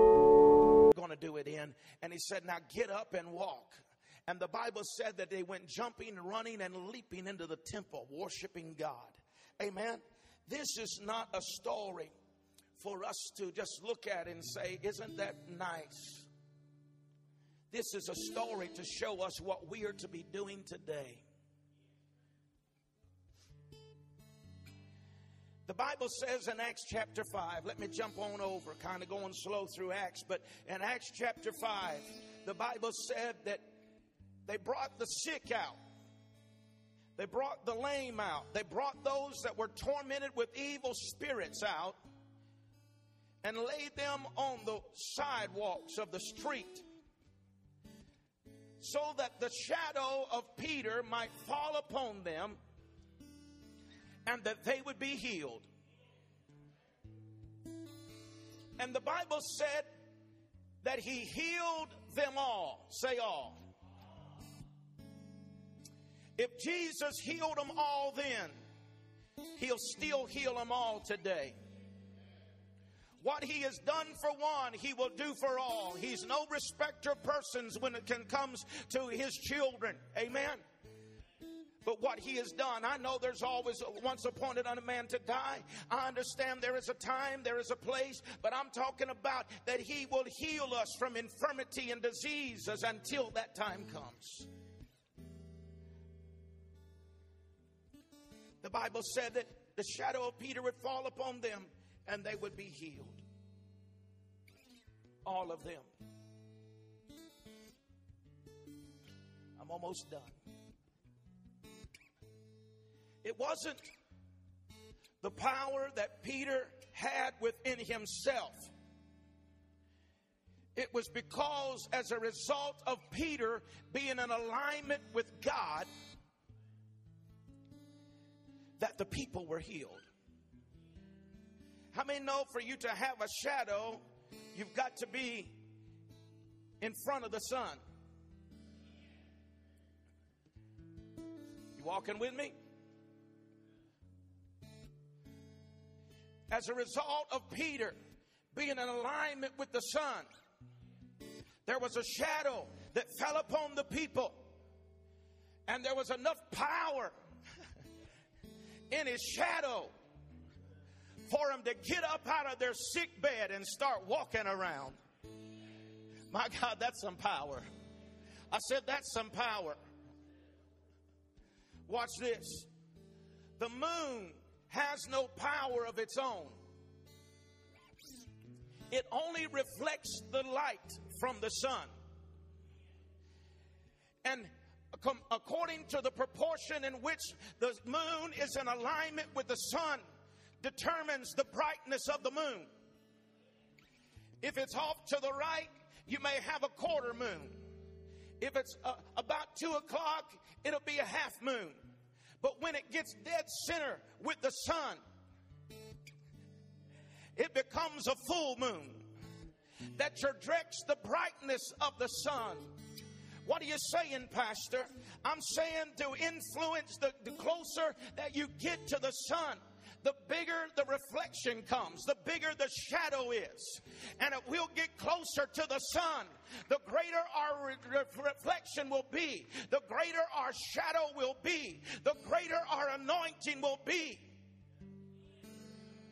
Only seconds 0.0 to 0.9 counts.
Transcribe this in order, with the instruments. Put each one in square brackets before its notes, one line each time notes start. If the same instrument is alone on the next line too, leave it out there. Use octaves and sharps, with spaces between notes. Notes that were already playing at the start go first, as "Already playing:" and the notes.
Already playing: [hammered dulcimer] F#3 A3 D#5
D3
F#3
A3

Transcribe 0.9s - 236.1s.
going to do it in. And he said, Now get up and walk. And the Bible said that they went jumping, running, and leaping into the temple, worshiping God. Amen. This is not a story for us to just look at and say, Isn't that nice? This is a story to show us what we are to be doing today. The Bible says in Acts chapter 5, let me jump on over, kind of going slow through Acts, but in Acts chapter 5, the Bible said that they brought the sick out. They brought the lame out. They brought those that were tormented with evil spirits out and laid them on the sidewalks of the street so that the shadow of Peter might fall upon them and that they would be healed. And the Bible said that he healed them all. Say all. If Jesus healed them all then, he'll still heal them all today. What he has done for one, he will do for all. He's no respecter of persons when it comes to his children. Amen. But what he has done, I know there's always once appointed on a man to die. I understand there is a time, there is a place, but I'm talking about that he will heal us from infirmity and diseases until that time comes. The Bible said that the shadow of Peter would fall upon them and they would be healed. All of them. I'm almost done. It wasn't the power that Peter had within himself. It was because, as a result of Peter being in alignment with God, that the people were healed. How many know for you to have a shadow, you've got to be in front of the sun? You walking with me? As a result of Peter being in alignment with the sun, there was a shadow that fell upon the people, and there was enough power in his shadow for them to get up out of their sick bed and start walking around. My God, that's some power. I said, that's some power. Watch this. The moon has no power of its own. It only reflects the light from the sun. And according to the proportion in which the moon is in alignment with the sun, determines the brightness of the moon. If it's off to the right, you may have a quarter moon. If it's uh, about two o'clock, it'll be a half moon. But when it gets dead center with the sun, it becomes a full moon that directs the brightness of the sun. What are you saying, Pastor? I'm saying to influence the, the closer that you get to the sun the bigger the reflection comes, the bigger the shadow is. And it will get closer to the sun, the greater our re- reflection will be, the greater our shadow will be, the greater our anointing will be.